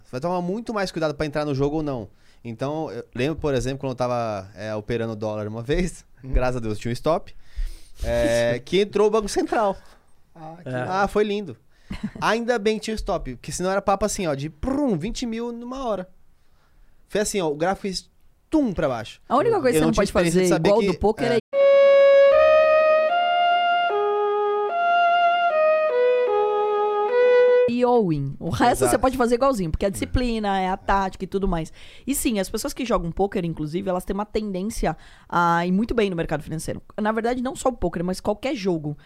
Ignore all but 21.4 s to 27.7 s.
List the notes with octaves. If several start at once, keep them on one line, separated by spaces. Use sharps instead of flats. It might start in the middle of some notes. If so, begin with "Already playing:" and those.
C#5
D#5
F5
G#4
F5
D#5
B4
G#4
B4